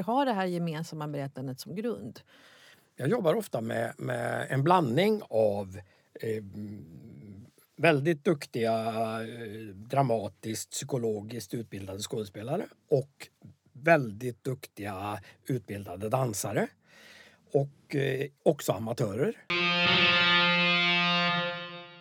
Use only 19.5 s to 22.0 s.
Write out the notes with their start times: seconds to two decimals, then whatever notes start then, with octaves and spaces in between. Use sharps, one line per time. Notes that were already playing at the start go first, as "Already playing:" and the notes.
Already playing: F3
19.87 F#3
19.95 F3